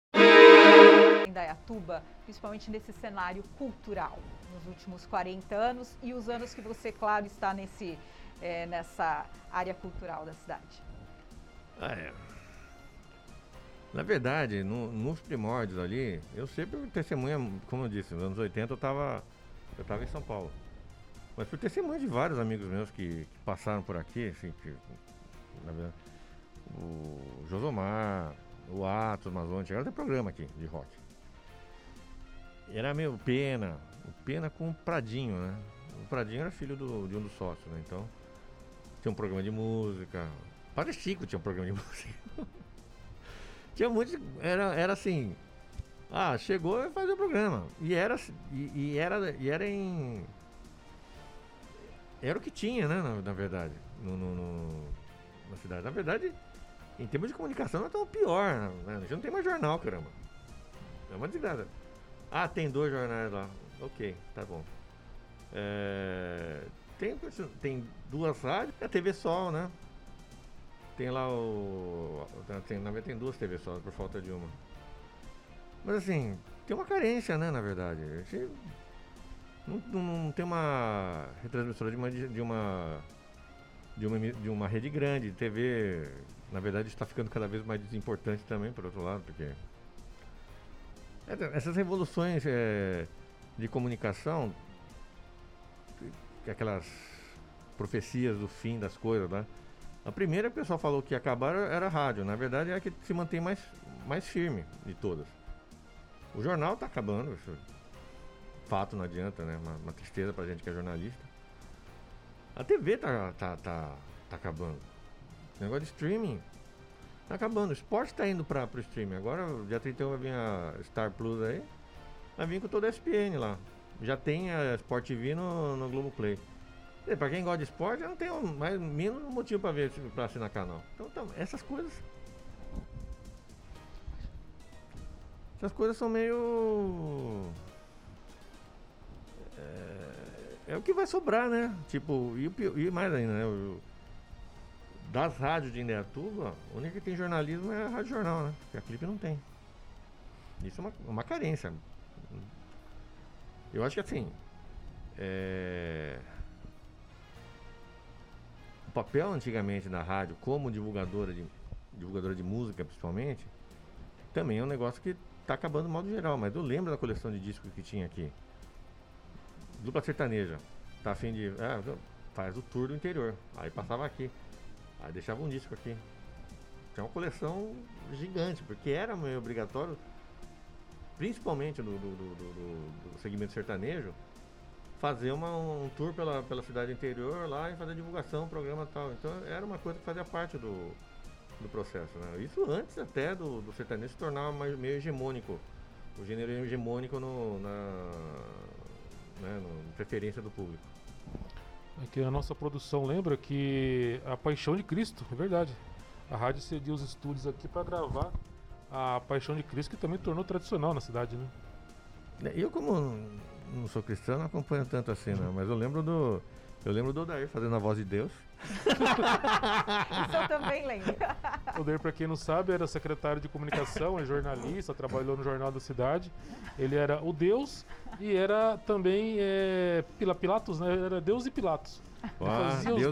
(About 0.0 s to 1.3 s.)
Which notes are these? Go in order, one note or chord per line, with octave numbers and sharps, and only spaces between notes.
G#3 D#4 E4 G#4 A#4